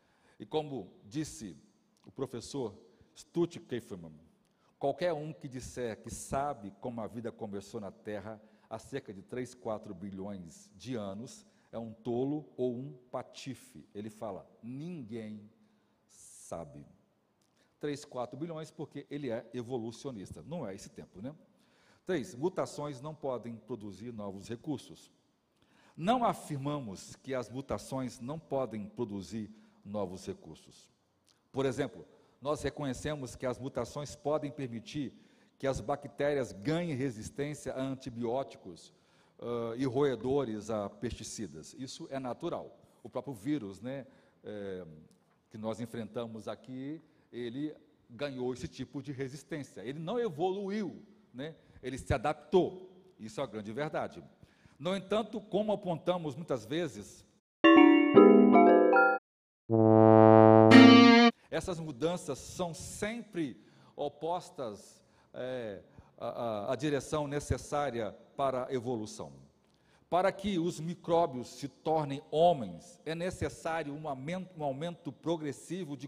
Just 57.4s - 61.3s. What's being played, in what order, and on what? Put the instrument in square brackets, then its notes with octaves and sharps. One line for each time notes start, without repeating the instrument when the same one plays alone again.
[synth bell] E4 D5 C#6 A6 B6 F7
D4 F#5 C#7 F7
G#3 B3 D#4 G4 G#4
D#4 F#4 G#4 F5
B4 C5
G5 F6
[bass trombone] A2
[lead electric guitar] A#3 [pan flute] C4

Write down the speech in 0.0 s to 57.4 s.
E como disse o professor Stutt Kieferman, qualquer um que disser que sabe como a vida começou na Terra há cerca de 3, 4 bilhões de anos é um tolo ou um patife. Ele fala: ninguém sabe. 3, 4 bilhões porque ele é evolucionista. Não é esse tempo, né? 3. Mutações não podem produzir novos recursos. Não afirmamos que as mutações não podem produzir novos recursos. Por exemplo, nós reconhecemos que as mutações podem permitir que as bactérias ganhem resistência a antibióticos uh, e roedores a pesticidas. Isso é natural. O próprio vírus, né, é, que nós enfrentamos aqui, ele ganhou esse tipo de resistência. Ele não evoluiu, né? ele se adaptou. Isso é a grande verdade. No entanto, como apontamos muitas vezes,